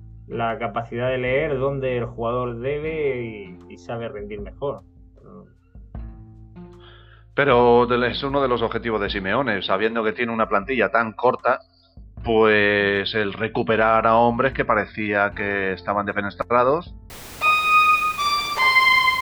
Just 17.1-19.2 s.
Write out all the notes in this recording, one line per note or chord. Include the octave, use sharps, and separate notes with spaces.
D#6
D6
C6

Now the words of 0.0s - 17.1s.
la capacidad de leer dónde el jugador debe y, sabe rendir mejor. Pero es uno de los objetivos de Simeone, sabiendo que tiene una plantilla tan corta, pues el recuperar a hombres que parecía que estaban defenestrados.